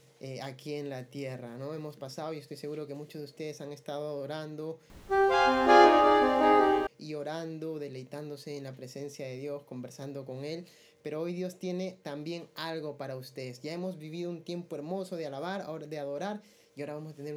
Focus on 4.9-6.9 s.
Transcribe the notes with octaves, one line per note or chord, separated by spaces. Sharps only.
G4
C5 F5 G#5
C4
F4 G#4 D5 G#5
D#4
G#4 D5
C4
D#4 G#4
G4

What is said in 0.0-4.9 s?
eh, aquí en la tierra, ¿no? Hemos pasado y estoy seguro que muchos de ustedes han estado adorando